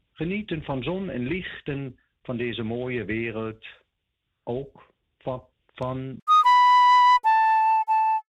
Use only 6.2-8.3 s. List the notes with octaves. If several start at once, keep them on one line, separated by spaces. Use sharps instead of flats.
D#6
B5
A5
A5